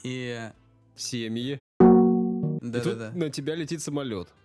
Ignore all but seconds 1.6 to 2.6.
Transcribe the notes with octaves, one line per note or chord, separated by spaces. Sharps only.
F#3 A#3 F#4
D#3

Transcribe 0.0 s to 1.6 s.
И Семьи.